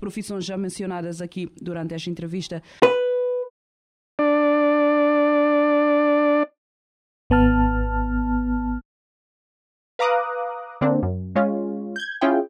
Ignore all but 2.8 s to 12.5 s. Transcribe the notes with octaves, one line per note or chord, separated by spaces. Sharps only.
B4
D4 D5
G#1 B3 A5 F6
B4 F5 A#5 D6 D#6 F#6
D3 A#3 C4 D4
F#2
G#3 C#4 F4
G6 G#6
C#4 E4 F4 G#4 G5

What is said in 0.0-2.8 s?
profissões já mencionadas aqui durante esta entrevista,